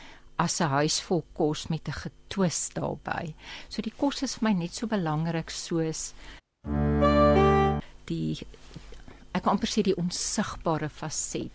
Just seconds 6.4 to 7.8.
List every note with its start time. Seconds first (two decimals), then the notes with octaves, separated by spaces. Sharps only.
6.67 D2 D3
7.00 D5
7.35 G4